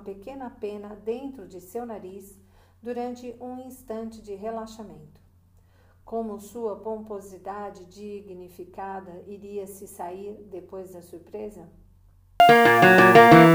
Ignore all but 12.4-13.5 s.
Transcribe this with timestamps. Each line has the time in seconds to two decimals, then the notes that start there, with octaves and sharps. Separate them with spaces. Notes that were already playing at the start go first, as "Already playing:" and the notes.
Already playing: F5
12.49 A#3
12.65 A#2
12.82 F#3
12.98 A#2
13.15 A#3
13.31 E3